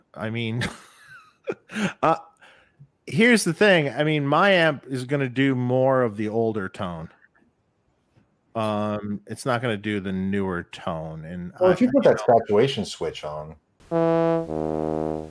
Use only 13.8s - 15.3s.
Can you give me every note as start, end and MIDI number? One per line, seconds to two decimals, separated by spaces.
13.92 14.40 52
14.48 15.27 39